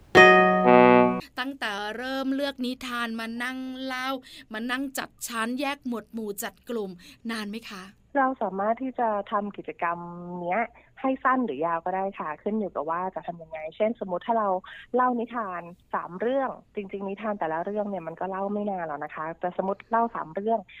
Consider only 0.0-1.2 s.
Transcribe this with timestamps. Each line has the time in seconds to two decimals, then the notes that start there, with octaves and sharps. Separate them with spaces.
0.15 F#3 D#5
0.65 B2